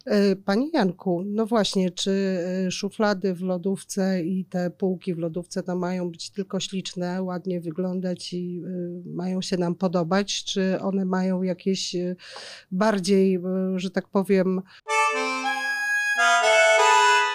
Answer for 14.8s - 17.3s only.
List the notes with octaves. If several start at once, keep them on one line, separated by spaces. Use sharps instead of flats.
A4 D5 A5
C4
G#5
B3 F5
A4 E5 F#5
G#4 B4 A5